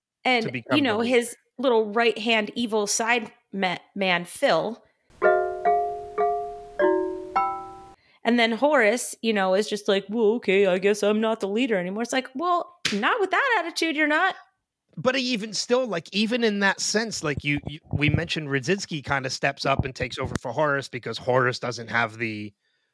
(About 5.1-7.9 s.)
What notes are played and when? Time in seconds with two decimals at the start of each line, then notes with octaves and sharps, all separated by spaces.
5.22 F#4 G#4 B4 D#5 F5
5.65 G#4 F5
6.18 G#4 F5
6.79 E4 F#4 D5
7.36 G5 B5 E6